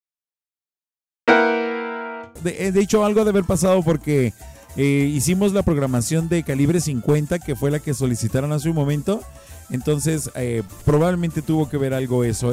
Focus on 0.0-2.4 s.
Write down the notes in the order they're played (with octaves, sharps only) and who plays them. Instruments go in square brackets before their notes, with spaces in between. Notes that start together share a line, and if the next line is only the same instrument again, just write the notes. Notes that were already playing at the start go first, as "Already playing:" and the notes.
[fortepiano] A#3 E4 A#4 B4 F#5 G5